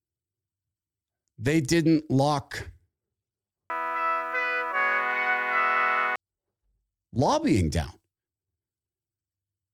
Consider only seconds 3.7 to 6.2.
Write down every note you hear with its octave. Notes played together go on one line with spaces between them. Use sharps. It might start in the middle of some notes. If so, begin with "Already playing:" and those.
Already playing: B3 E4
E5
B4
G#3 B3 F#4 C#5
F#5
E5